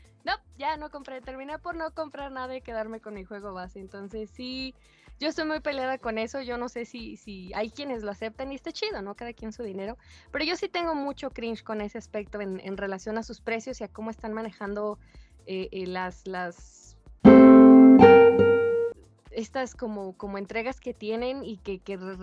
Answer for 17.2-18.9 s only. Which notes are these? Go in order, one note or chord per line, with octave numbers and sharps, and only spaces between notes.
A3 C4 G4 A4 C5
A#4 G5 A5
A#4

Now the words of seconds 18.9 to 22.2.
estas como, como entregas que tienen y que, que,